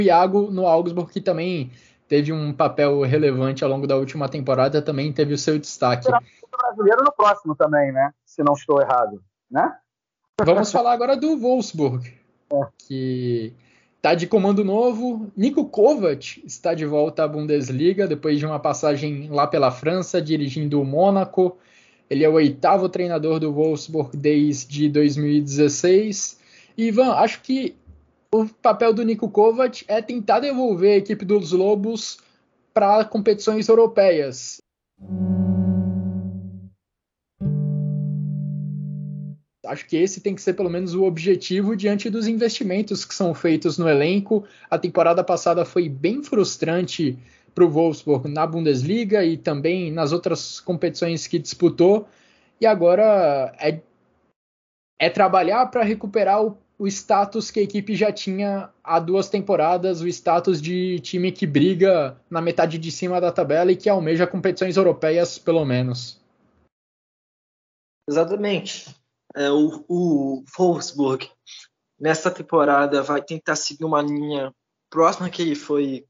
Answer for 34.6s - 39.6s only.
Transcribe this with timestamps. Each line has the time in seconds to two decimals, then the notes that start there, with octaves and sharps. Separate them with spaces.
35.02 G2 F#3
37.41 D3 G3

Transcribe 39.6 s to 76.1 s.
Acho que esse tem que ser pelo menos o objetivo diante dos investimentos que são feitos no elenco. A temporada passada foi bem frustrante para o Wolfsburg na Bundesliga e também nas outras competições que disputou. E agora é, é trabalhar para recuperar o, o, status que a equipe já tinha há duas temporadas, o status de time que briga na metade de cima da tabela e que almeja competições europeias, pelo menos. Exatamente. É, o, o Wolfsburg nessa temporada vai tentar seguir uma linha próxima que foi